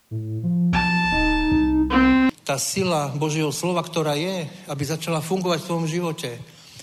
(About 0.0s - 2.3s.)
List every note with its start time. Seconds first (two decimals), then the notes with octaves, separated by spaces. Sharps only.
0.11 A2
0.43 F3
0.73 B1 A5
1.12 D1 D#4
1.52 C2
1.90 C4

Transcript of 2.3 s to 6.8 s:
tá sila Božieho slova, ktorá je, aby začala fungovať v tvojom živote.